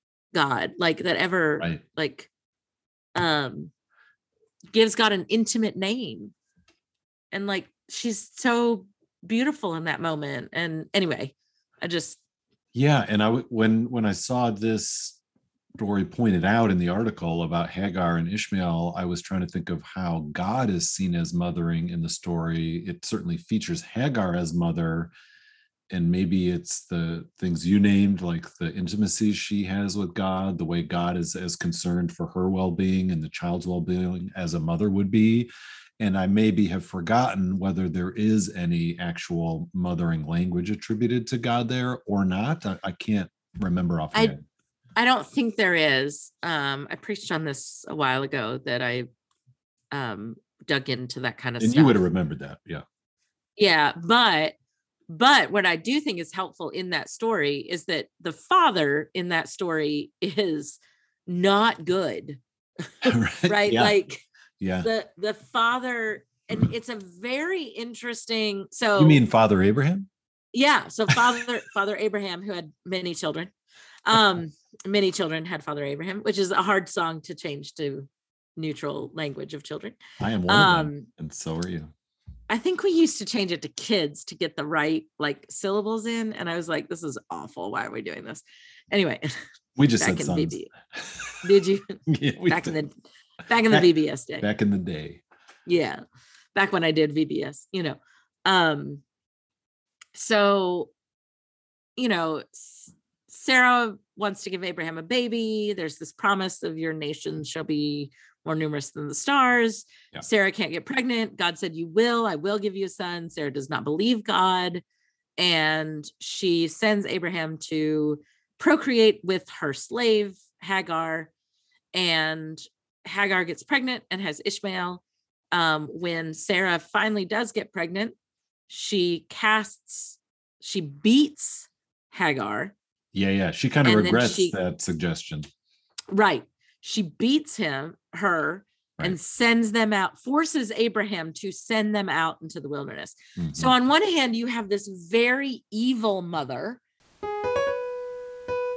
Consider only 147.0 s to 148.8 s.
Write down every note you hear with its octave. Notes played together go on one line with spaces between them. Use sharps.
G#4
B4
C#5
B4
B4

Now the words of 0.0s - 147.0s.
god like that ever Right. like um gives god an intimate name and like she's so beautiful in that moment and anyway i just Yeah, and I when when I saw this story pointed out in the article about Hagar and Ishmael, I was trying to think of how God is seen as mothering in the story. It certainly features Hagar as mother, and maybe it's the things you named, like the intimacy she has with God, the way God is as concerned for her well-being and the child's well-being as a mother would be. And I maybe have forgotten whether there is any actual mothering language attributed to God there or not. I, I can't remember I- offhand. I don't think there is. Um, I preached on this a while ago that I um dug into that kind of and stuff. you would have remembered that. Yeah. Yeah, but but what I do think is helpful in that story is that the father in that story is not good, right? Yeah. Like yeah. the the father and it's a very interesting so you mean Father Abraham? yeah so father father abraham who had many children um many children had father abraham which is a hard song to change to neutral language of children I am one um and so are you. I think we used to change it to kids to get the right like syllables in and i was like this is awful why are we doing this anyway We just back said in sons. VB. did you yeah, back in the back in the Back- vbs day back in the day. yeah back when i did vbs you know um so you know sarah wants to give abraham a baby. There's this promise of your nation shall be more numerous than the stars. Yeah. sarah can't get pregnant. God said you will. I will give you a son. Sarah does not believe god. And she sends abraham to procreate with her slave hagar. And hagar gets pregnant and has ishmael. Um, when Sarah finally does get pregnant, she casts, she beats Hagar. Yeah, yeah. She kind of And regrets she- that suggestion. Right. She beats him, her, and sends them out, forces Abraham to send them out into the wilderness. So, Mhm. on one hand, you have this very evil mother